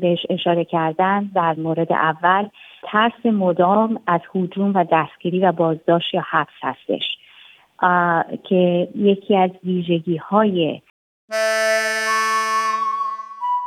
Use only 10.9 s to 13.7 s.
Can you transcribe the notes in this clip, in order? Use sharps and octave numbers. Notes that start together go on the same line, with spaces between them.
A3 E5
C#6
B5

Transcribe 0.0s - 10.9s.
بهش اشاره کردن در مورد اول ترس مدام از حجوم و دستگیری و بازداشت یا حبس هستش. که یکی از ویژگی های